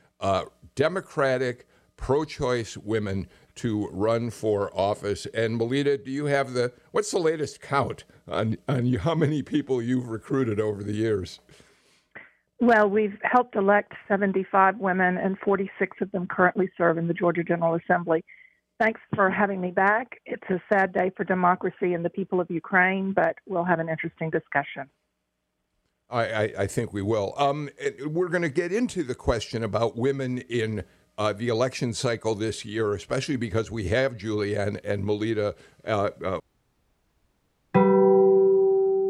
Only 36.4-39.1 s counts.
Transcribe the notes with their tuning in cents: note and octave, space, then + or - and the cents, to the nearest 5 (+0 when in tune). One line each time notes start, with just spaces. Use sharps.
G3 -25 B4 +5